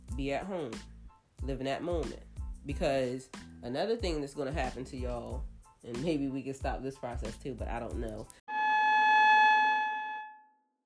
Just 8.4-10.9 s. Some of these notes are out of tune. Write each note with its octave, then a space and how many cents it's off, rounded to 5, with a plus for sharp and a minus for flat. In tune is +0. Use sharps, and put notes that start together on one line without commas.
A5 -45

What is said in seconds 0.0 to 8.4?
be at home, live in that moment. Because another thing that's going to happen to y'all, and maybe we can stop this process too, but I don't know.